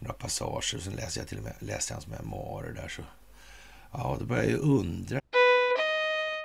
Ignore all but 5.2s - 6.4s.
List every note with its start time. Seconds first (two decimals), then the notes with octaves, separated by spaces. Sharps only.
5.33 B4
5.77 D#5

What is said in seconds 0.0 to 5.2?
några passager. Sen läste jag till och med läste hans memoarer där. så Ja, då börjar jag undra